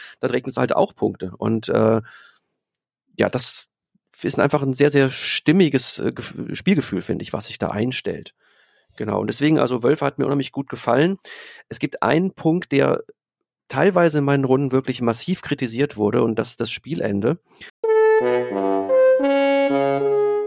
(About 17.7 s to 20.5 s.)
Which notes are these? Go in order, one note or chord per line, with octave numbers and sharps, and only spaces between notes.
A4
B2
G2
C5
C#4
C#3
G#4